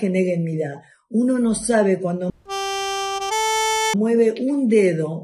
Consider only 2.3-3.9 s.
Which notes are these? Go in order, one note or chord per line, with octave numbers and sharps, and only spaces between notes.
G4
G4
A4